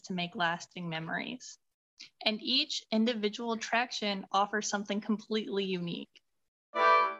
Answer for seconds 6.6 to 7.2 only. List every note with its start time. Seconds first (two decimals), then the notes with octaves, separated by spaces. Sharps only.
6.74 A3 E4 G4 B4 D5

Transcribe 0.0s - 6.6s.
to make lasting memories. And each individual attraction offers something completely unique.